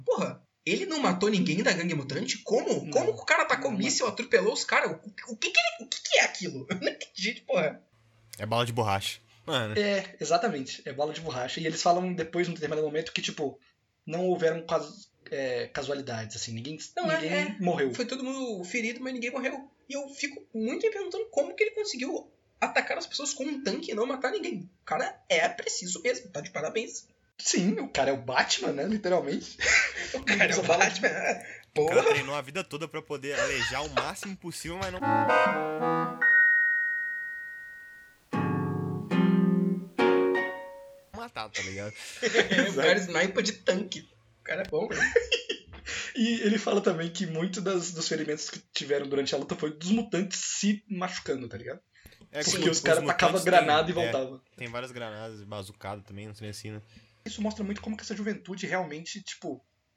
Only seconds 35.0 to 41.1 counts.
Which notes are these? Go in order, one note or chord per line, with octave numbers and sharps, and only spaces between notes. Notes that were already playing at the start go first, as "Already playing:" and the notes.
A2 C#4 D4
B4 C5 D#5 F5 F#5 A#5
D#3
E3 B3
F#6 A#6
F2 G#2 B2 D3
F3 G3 C4
C#4 F#4 A#4 C5 C#5
C#5 F#5 A#5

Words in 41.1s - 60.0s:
matar, tá ligado? o cara é sniper de tanque. O cara é bom, velho. E ele fala também que muito das, dos ferimentos que tiveram durante a luta foi dos mutantes se machucando, tá ligado? É que Porque os caras mutantes tacavam granada e é, voltavam. tem várias granadas, bazucada também, não sei assim, né? Isso mostra muito como que essa juventude realmente, tipo,